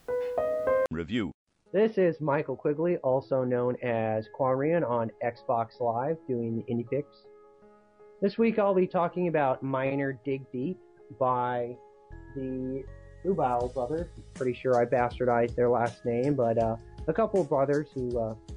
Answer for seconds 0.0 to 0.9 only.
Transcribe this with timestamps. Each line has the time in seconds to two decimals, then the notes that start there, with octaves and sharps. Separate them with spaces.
0.08 B4
0.38 D#5
0.67 C5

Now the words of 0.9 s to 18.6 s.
Review. This is Michael Quigley, also known as Quanrian on Xbox Live, doing the indie picks. This week I'll be talking about Miner Dig Deep by the Ubao brothers. Pretty sure I bastardized their last name, but uh, a couple of brothers who uh,